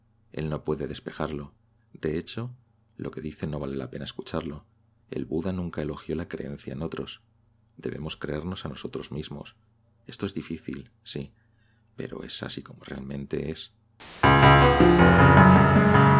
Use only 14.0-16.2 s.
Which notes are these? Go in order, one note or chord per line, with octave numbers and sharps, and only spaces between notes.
C#2
C#2
B3
F3
F1
C#3
F#2
F#2
G#3
C#3